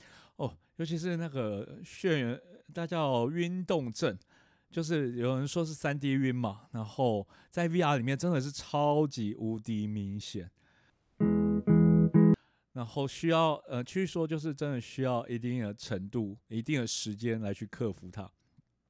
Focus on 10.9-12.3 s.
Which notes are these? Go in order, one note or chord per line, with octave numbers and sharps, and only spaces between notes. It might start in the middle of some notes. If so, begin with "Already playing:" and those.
E2 E3 G#3
E2 E3 G#3
E3 G#3